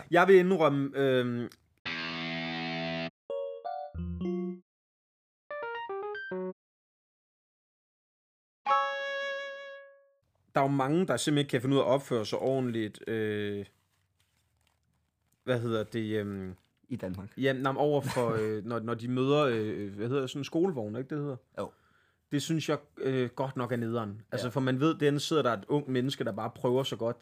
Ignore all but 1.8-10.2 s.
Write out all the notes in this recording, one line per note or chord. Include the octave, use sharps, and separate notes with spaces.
E2
A#4 C#5
D5 F5 F#5
E2 F3
F#3 F4
D5
A#4
A#5
G4
G#4
G6
F#3
C#5 G#5 C#6 E6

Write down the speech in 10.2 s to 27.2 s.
der er jo mange, der simpelthen ikke kan finde ud af at opføre sig ordentligt. Øh, hvad hedder det? Øh, I Danmark. ja, nej, over for, øh, når, når de møder, øh, hvad hedder det, sådan en skolevogn, ikke det hedder? Jo. Det synes jeg øh, godt nok er nederen. Altså, for man ved, den sidder der et ung menneske, der bare prøver så godt